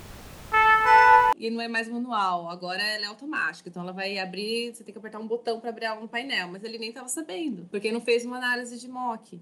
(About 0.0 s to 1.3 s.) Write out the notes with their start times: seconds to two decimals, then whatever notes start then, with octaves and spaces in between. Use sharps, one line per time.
0.53 A4
0.85 B4 A5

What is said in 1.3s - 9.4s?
e não é mais manual manual, agora ela é automática. Então ela vai abrir, você tem que apertar um botão para abrir ela no painel, mas ele nem estava sabendo, porque não fez uma análise de mock.